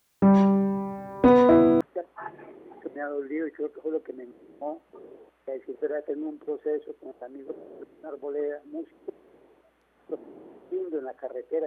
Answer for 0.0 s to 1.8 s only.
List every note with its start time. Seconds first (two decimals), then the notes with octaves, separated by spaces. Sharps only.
0.22 G3
1.24 B3
1.49 E4